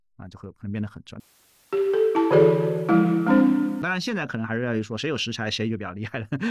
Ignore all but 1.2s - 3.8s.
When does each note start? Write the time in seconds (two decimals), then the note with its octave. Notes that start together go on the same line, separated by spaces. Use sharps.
1.73 G4
1.94 A4
2.15 E4 A5
2.31 D3 E3 F#4 G#4 A4 D5
2.89 F3 G#3 E4
3.27 G#3 C4 D4 C5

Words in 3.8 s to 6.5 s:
当然，现在可能还是要说谁有食材谁就比较厉害的